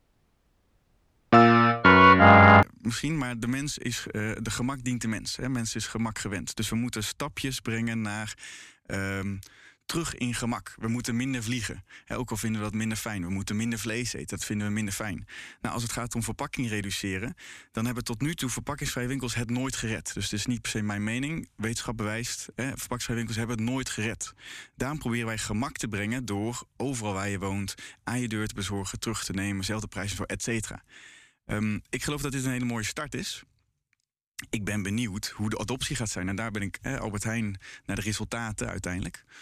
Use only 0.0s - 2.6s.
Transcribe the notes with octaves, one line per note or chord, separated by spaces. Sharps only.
A#2 F5 E6
F#2 B4 C#6 F6
G2 G#3 F5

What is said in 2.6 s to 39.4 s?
misschien, maar de mens is. Uh, de gemak dient de mens. Hè. Mens is gemak gewend. Dus we moeten stapjes brengen naar. Um, terug in gemak. We moeten minder vliegen. He, ook al vinden we dat minder fijn. We moeten minder vlees eten. Dat vinden we minder fijn. Nou, als het gaat om verpakking reduceren, dan hebben tot nu toe verpakkingsvrije winkels het nooit gered. Dus het is niet per se mijn mening. Wetenschap bewijst, he, winkels hebben het nooit gered. Daarom proberen wij gemak te brengen door overal waar je woont aan je deur te bezorgen, terug te nemen, zelfde prijzen voor et cetera. Um, ik geloof dat dit een hele mooie start is. ik ben benieuwd hoe de adoptie gaat zijn. En daar ben ik, eh, Albert Heijn, naar de resultaten uiteindelijk.